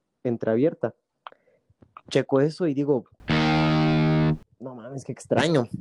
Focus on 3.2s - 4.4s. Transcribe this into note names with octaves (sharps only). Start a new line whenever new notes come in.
D#2 D#3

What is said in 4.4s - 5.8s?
no mames, qué extraño.